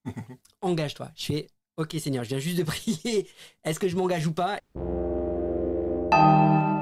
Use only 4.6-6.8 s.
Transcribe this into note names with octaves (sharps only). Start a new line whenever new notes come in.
C2 F2
D#3 G3 E5 G5 A5 D#6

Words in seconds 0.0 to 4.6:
engage-toi. Je fais, ok Seigneur, je viens juste de prier. Est-ce que je m'engage ou pas?